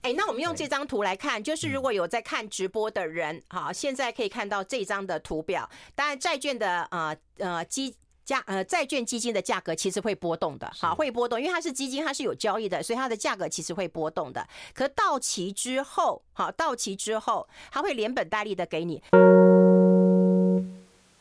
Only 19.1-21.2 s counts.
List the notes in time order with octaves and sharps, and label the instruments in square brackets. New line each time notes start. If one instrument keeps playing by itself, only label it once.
[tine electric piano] F#3 A#4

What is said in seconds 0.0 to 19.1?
哎，那我们用这张图来看，就是如果有在看直播的人，好，现在可以看到这张的图表。当然，债券的呃呃基。价呃，债券基金的价格其实会波动的，好，会波动，因为它是基金，它是有交易的，所以它的价格其实会波动的。可到期之后，好，到期之后，它会连本带利的给你。